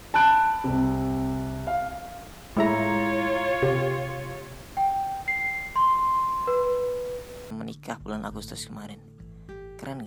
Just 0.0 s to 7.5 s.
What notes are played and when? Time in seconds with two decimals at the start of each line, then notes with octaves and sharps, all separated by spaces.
0.14 A5 B5 F#6 D7
0.64 C2 C3
1.67 F5
2.57 A2 G#3 E4 F4 C#5 A#5
3.63 C3 G4
4.77 G5
5.28 C7
5.76 C6
6.47 B4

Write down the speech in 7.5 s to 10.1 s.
menikah bulan Agustus kemarin. Keren